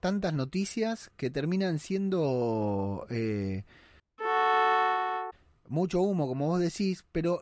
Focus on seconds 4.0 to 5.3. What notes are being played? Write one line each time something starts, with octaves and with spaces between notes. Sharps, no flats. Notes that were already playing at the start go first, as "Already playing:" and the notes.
F#4 A4